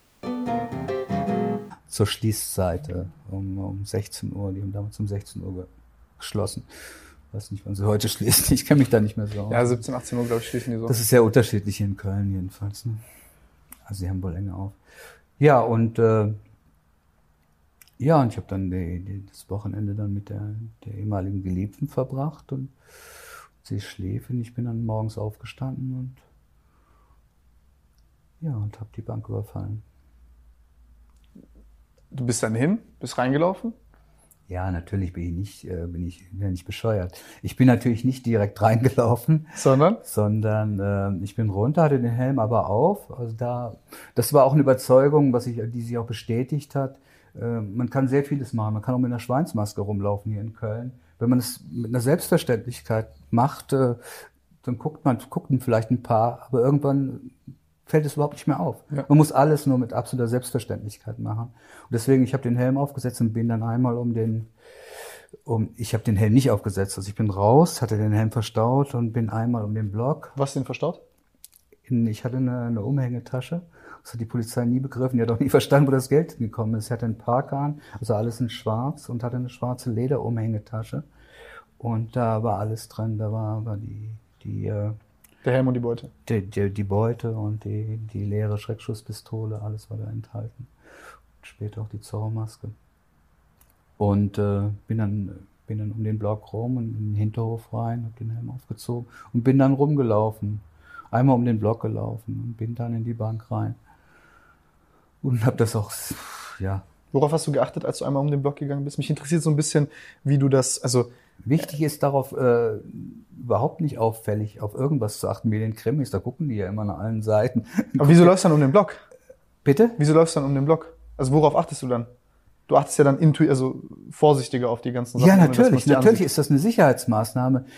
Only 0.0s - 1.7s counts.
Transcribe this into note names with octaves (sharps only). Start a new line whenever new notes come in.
B3 A4 D5
D2 A#2 A#3 B3 F4 A#4
E2 C3
G4 C5 D5 E5
F2 A#2 C#3 E3 G3
A#2 D3 F#3 G#3 A#3 B3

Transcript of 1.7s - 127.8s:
zur Schließzeit um, um 16 Uhr. Die haben damals um 16 Uhr ge- geschlossen. Weiß nicht, wann sie heute schließen. Ich kenne mich da nicht mehr so aus. Ja, 17, 18 Uhr, glaube ich, schließen die so. Das ist sehr unterschiedlich hier in Köln jedenfalls. Ne? Also sie haben wohl länger auf. Ja, und äh, ja, und ich habe dann die, die, das Wochenende dann mit der, der ehemaligen Geliebten verbracht und sie schläft und ich bin dann morgens aufgestanden und ja, und habe die Bank überfallen. Du bist dann hin, bist reingelaufen. Ja, natürlich bin ich nicht, äh, bin ich ja nicht bescheuert. Ich bin natürlich nicht direkt reingelaufen, Sondern? sondern äh, ich bin runter, hatte den Helm aber auf. Also da, das war auch eine Überzeugung, was ich, die sich auch bestätigt hat. Äh, man kann sehr vieles machen. Man kann auch mit einer Schweinsmaske rumlaufen hier in Köln. Wenn man es mit einer Selbstverständlichkeit macht, äh, dann guckt man, gucken vielleicht ein paar, aber irgendwann fällt es überhaupt nicht mehr auf. Ja. Man muss alles nur mit absoluter Selbstverständlichkeit machen. Und deswegen, ich habe den Helm aufgesetzt und bin dann einmal um den, um, ich habe den Helm nicht aufgesetzt, also ich bin raus, hatte den Helm verstaut und bin einmal um den Block. Was denn verstaut? In, ich hatte eine, eine Umhängetasche. Das hat die Polizei nie begriffen. Die hat auch nie verstanden, wo das Geld gekommen ist. Sie hatte einen Parkan, also alles in schwarz und hatte eine schwarze Lederumhängetasche. Und da war alles drin. Da war, war die, die, äh, Der Helm und die Beute. die, die, die Beute und die, die leere Schreckschusspistole, alles war da enthalten. Und später auch die Zorro-Maske. Und äh, bin, dann, bin dann um den Block rum und in den Hinterhof rein, hab den Helm aufgezogen und bin dann rumgelaufen. Einmal um den Block gelaufen und bin dann in die Bank rein. Und hab das auch, ja, Worauf hast du geachtet, als du einmal um den Block gegangen bist? Mich interessiert so ein bisschen, wie du das, also Wichtig ist darauf äh, überhaupt nicht auffällig auf irgendwas zu achten, wie den Krimis, da gucken die ja immer nach allen Seiten. Aber wieso läufst du dann um den Block? Bitte? Wieso läufst du dann um den Block? Also worauf achtest du dann? Du achtest ja dann intu also vorsichtiger auf die ganzen Sachen. Ja, natürlich. Natürlich ansieht. ist das eine Sicherheitsmaßnahme.